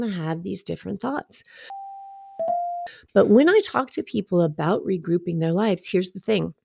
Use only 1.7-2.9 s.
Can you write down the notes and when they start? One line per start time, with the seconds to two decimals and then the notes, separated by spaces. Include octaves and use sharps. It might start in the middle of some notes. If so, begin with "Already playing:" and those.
Already playing: G5
2.39 E5
2.48 F5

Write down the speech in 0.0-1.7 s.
to have these different thoughts.